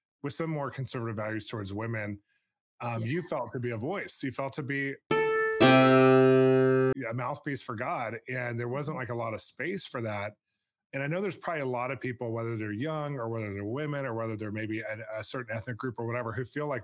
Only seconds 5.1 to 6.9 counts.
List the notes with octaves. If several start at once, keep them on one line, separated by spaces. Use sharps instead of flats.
A4
C3 G4 E5